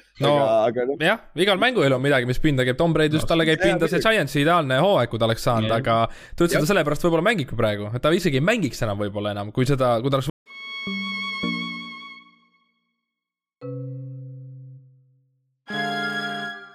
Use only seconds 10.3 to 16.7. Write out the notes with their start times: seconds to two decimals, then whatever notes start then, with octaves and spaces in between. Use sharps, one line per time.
10.52 C#6
10.87 G3
11.43 F3 A#3 D4
13.61 C3 C#4 B4
15.70 D3 G#3 G4 F5 F6 G#6